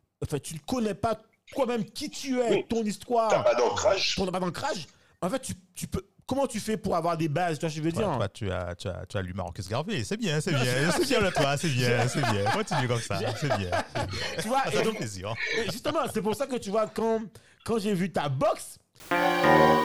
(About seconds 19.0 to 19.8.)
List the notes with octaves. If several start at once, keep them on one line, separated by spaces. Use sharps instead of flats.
F3 D4 C#5 F#5 G5 D7
D#2 F3 B5 A#6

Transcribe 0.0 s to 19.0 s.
enfin, tu ne connais pas toi-même qui tu es, Oui. ton T'as histoire, pas d'ancrage. ton pas d'ancrage, en fait, tu, tu peux. Comment tu fais pour avoir des bases, tu vois, ce que je veux dire toi, tu as, tu as, tu as lu Marcus Garvey. C'est bien, c'est bien. C'est bien le toi, c'est bien, c'est bien. Continue comme ça. C'est bien. Tu vois, Ça et fait plaisir. Et justement, c'est pour ça que tu vois, quand, quand j'ai vu ta box,